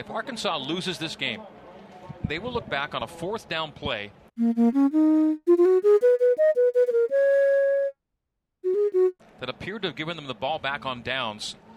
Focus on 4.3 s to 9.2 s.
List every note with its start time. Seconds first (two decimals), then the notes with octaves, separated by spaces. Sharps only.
4.38 A#3
4.56 A#3
4.74 C#4
4.93 D#4
5.47 F4
5.58 F4
5.65 F#4
5.83 G#4
6.02 B4
6.20 B4
6.38 D#5
6.56 B4
6.75 B4
6.87 B4
6.92 A#4
7.10 C#5
8.64 F#4
8.75 G#4
8.93 F#4